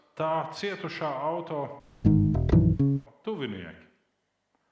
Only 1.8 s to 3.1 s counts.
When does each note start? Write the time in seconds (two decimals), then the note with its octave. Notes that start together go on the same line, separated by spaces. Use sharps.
2.05 G1 G#2 D#3
2.34 E1
2.52 A#1 F#2 D#3 E3
2.79 C#3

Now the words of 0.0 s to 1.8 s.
tā cietušā auto